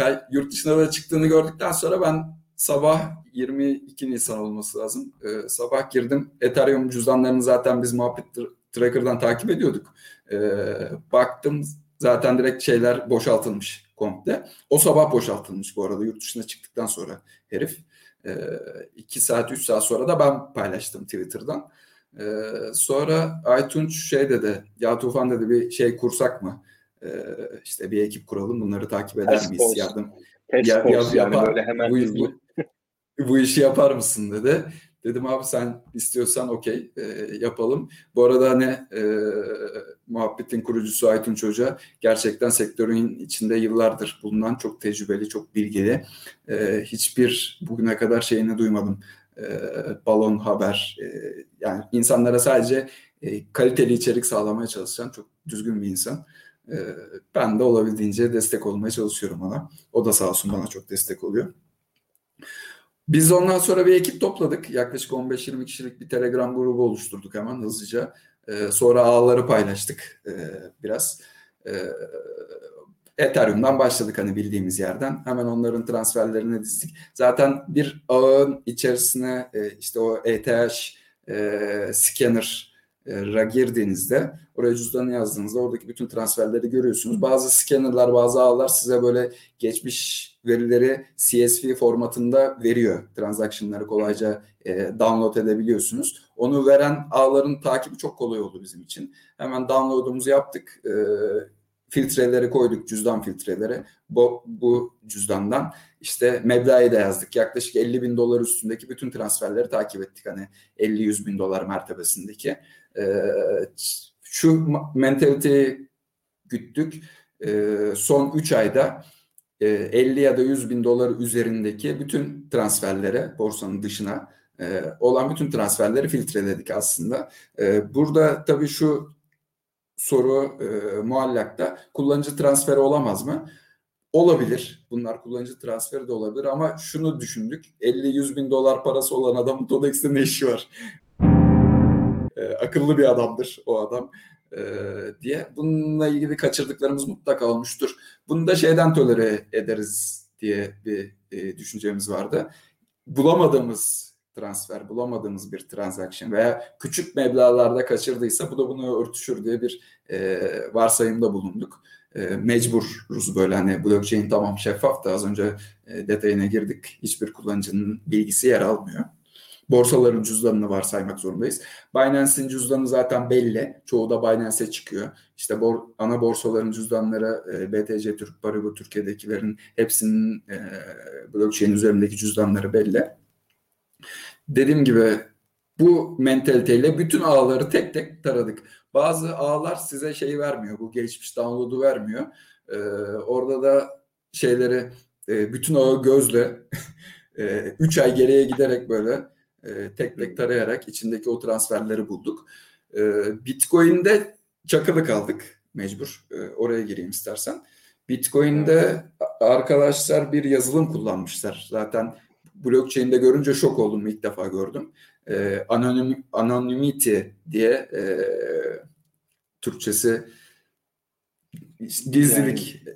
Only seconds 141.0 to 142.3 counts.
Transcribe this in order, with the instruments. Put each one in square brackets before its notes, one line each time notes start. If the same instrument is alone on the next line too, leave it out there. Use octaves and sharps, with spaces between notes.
[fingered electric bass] E1 F#3 D4 [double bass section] A1 E2 C3